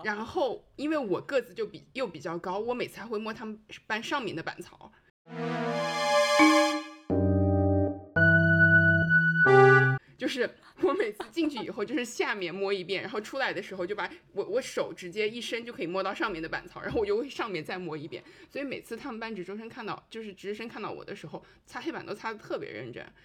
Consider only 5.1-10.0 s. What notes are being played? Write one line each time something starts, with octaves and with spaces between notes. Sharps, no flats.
E3 A#3 B3
D5 G#5 C6
D#4
F#2 D4 D#4 G4
G2 E3 E4 F#6
C3 G4 G#4 G#5